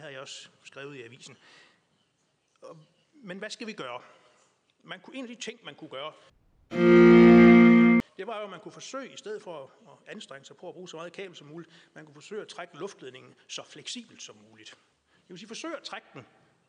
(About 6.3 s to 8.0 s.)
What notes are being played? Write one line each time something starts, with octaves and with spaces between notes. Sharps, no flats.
F3 A#3